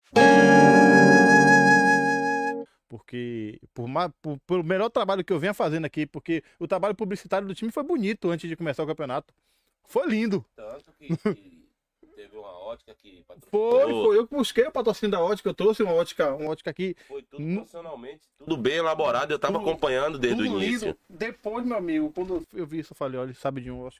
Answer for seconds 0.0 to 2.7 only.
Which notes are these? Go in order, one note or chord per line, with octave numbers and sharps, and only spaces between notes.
D3 F#3 G3 A#3 C#4 G#5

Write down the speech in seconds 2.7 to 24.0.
Porque, por mais, por, pelo melhor trabalho que eu venha fazendo aqui, porque o trabalho publicitário do time foi bonito antes de começar o campeonato. Foi lindo. Tanto que, que teve uma ótica que Foi, patrocinou. foi. Eu que busquei o patrocínio da ótica, eu trouxe uma ótica, uma ótica aqui. Foi tudo profissionalmente, tudo bem elaborado. Eu tava Tudo- acompanhando desde o início. lindo. Depois, meu amigo, quando eu vi isso, eu falei, olha, sabe de um, eu acho